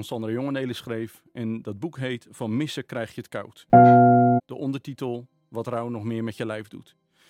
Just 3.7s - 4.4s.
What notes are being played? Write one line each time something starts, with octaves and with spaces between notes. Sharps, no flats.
B2 F5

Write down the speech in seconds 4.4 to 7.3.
De ondertitel Wat rouw nog meer met je lijf doet.